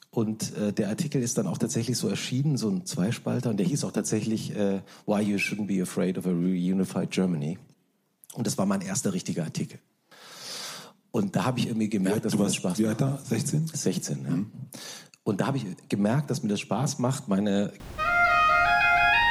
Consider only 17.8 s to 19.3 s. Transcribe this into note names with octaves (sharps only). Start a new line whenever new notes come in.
D#5
F5
D#5
F5
G#5
F5
G#5
A#5